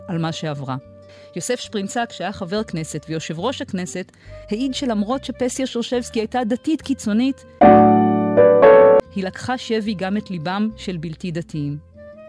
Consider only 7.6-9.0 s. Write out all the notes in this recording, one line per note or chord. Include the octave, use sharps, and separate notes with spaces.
A2 F#3 A3 D4 D5 F#5
B4 D5
A4 C#5